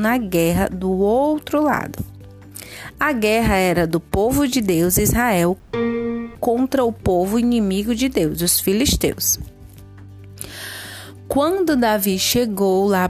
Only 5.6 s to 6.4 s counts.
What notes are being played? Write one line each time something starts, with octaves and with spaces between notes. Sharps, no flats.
A#3